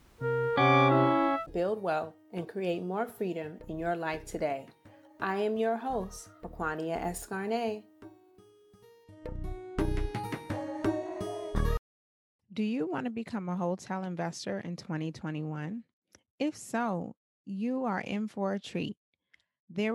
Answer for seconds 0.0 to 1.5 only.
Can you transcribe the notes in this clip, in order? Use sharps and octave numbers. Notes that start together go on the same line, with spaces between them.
C3 A#4
C3 C#4 F#5 D6
E4 E5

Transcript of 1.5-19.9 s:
build wealth and create more freedom in your life today. I am your host, Aquania Escarnet. Do you want to become a hotel investor in 2021? If so, you are in for a treat. There